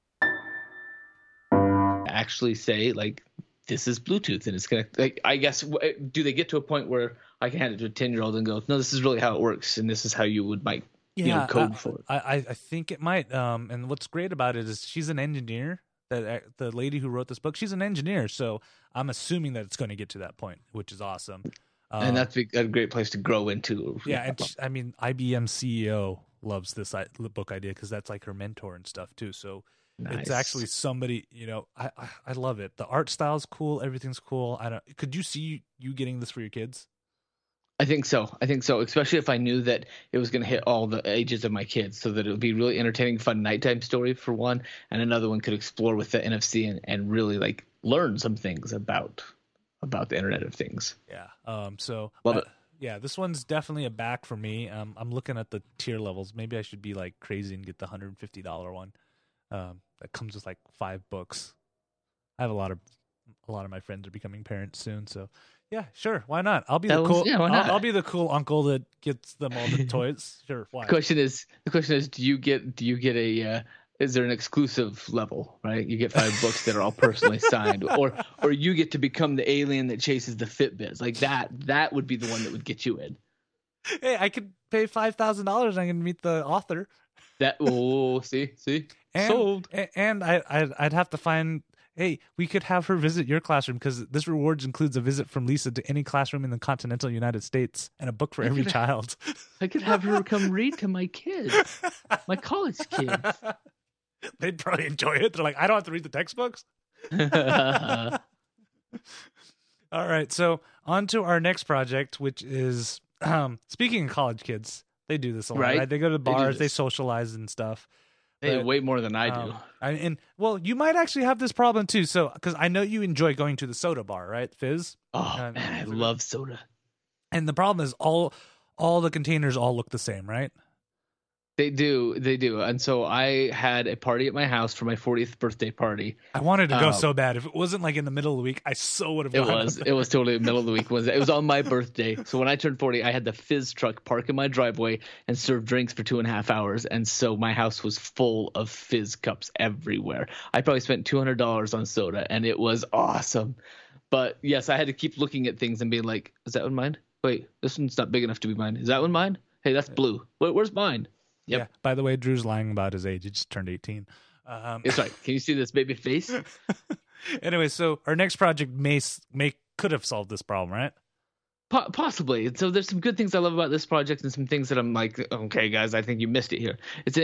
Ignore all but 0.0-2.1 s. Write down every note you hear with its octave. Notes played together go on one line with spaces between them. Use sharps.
A6
G2